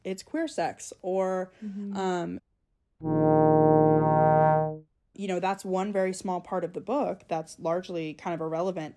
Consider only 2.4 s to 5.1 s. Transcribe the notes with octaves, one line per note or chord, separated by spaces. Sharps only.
A#1 D#3